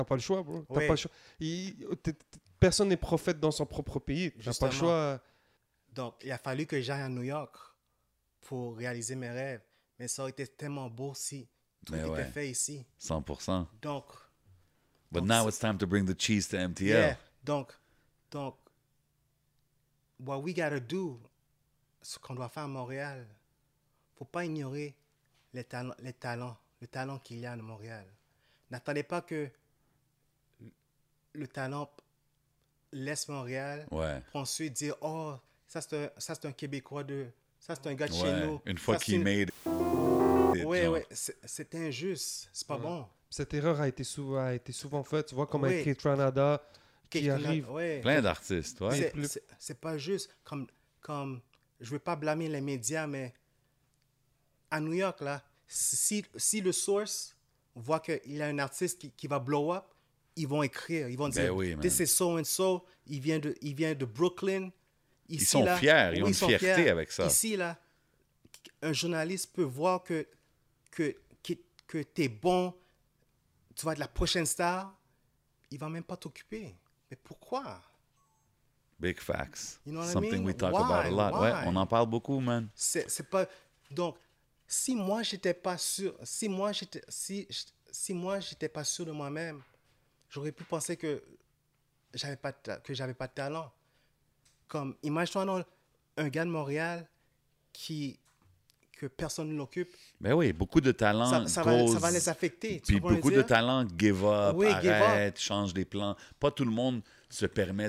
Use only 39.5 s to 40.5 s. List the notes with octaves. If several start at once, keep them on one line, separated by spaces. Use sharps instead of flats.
F2 E4
F4
C3 D#3 F4
F#4
F2 G4
F#4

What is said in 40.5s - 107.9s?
it, ouais ouais c'est c'est injuste c'est pas bon Cette erreur a été souvent, a été souvent faite. Tu vois, comme Oui. avec Kate Ranada qui arrive. ouais. Plein d'artistes, ouais. C'est- pas juste comme comme je veux pas blâmer les médias mais à New York là si si le source voit qu'il y a un artiste qui, qui va blow up ils vont écrire ils vont dire Ben oui, this is so and so il vient de il vient de Brooklyn Ici, sont là, fiers, ils ont une sont fierté fiers. avec ça. Ici, là, un journaliste peut voir que, que, que, que tu es bon, tu vas être la prochaine star, il va même pas t'occuper. Mais pourquoi? Big facts. You know what I Something mean? we talk Why? about a lot. Ouais, on en parle beaucoup, man. C'est pas. Donc, si moi, j'étais pas sûr, si moi, j'étais si, si moi, j'étais pas sûr de moi-même, j'aurais pu penser que j'avais pas, de que j'avais pas de talent. Comme, imagine-toi un gars de Montréal qui, que personne ne l'occupe. Ben oui, beaucoup de talents. Ça- ça va- goes- ça va les affecter, Puis beaucoup de talents give up, Oui, give up. arrête, change des plans. Pas tout le monde se permet